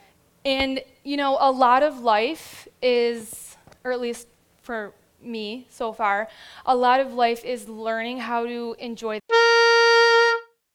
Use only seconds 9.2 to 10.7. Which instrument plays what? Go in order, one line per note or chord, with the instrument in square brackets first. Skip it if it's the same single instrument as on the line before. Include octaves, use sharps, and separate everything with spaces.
[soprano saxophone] A#4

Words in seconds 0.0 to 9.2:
And, you know, a lot of life is, or at least for me so far, a lot of life is learning how to enjoy